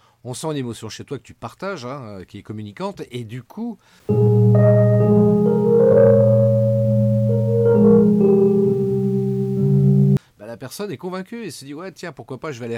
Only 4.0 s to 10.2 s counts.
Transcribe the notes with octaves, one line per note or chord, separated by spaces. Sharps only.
A#2 G3 G#4
D#5
C3 F3 G#3 G#4
A#4
C5
A#2 G#3 C#5
A#2 G#3
A#4
A#4
C3 F3 G#3 G#4
G4
C3 G3
C#3 G3